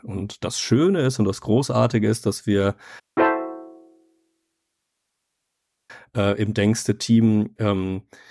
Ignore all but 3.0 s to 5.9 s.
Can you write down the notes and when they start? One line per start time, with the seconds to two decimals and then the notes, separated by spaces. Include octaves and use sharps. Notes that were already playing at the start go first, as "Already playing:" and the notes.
3.17 E4 F#4 A4 C5 E5 A5